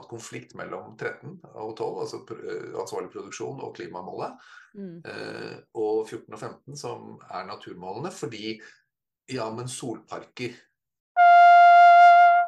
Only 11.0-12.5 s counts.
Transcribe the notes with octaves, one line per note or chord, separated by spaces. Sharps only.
F5